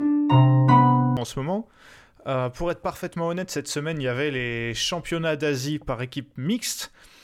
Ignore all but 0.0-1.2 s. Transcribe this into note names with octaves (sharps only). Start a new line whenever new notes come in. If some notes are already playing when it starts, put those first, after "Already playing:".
Already playing: D4
C3 A#5
B3 B5